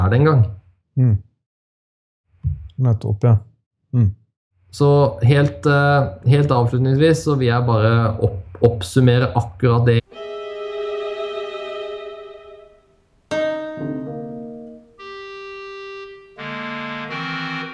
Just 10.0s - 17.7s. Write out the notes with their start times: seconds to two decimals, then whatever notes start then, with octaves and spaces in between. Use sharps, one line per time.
10.11 G4 G#4 D#5 E5
13.31 D#4
13.77 D2 C3
14.06 A#3
14.98 G4
16.37 D3 G#3 A#3
17.09 D#3 E3 C4 F#4 A#4